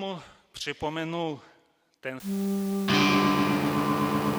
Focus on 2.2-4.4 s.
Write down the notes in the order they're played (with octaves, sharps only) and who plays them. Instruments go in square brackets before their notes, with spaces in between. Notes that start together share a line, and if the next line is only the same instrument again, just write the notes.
[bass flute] G3
[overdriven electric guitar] C#2 D3